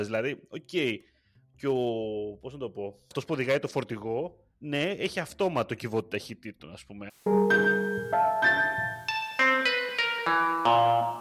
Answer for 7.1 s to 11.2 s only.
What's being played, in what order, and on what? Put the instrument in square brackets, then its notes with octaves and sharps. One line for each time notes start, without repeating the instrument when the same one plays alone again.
[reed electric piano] G3 G#4 A#4
[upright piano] G6
[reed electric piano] E5 F5 A5
[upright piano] G6 A6
[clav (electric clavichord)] A5
C4
B4
A#4
E3
A#2